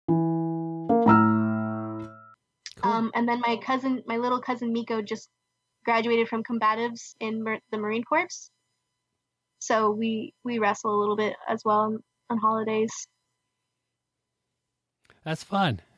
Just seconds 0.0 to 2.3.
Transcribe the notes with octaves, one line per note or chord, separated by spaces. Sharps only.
E3
A#3
A2 A#5 E6 F6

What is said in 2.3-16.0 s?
Cool. Um, and then my cousin, my little cousin Miko, just graduated from combatives in Mar- the Marine Corps. So we we wrestle a little bit as well on, on holidays. That's fun.